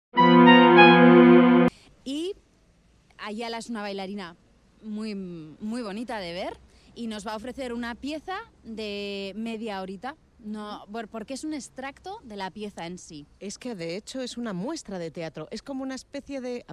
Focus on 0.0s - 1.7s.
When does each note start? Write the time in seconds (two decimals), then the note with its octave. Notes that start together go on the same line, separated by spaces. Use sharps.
0.17 F3 B3 B5
0.47 A#5
0.76 G#5